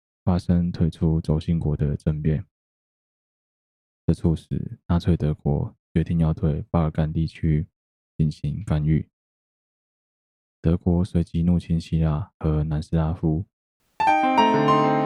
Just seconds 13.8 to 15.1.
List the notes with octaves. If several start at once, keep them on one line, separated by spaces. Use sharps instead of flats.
A5
D#4 G5
C4
A3 A#5
D3
D#4 C6
C4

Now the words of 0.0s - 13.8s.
发生退出轴心国的政变，这促使纳粹德国决定要对巴尔干地区进行干预。德国随即入侵希腊和南斯拉夫，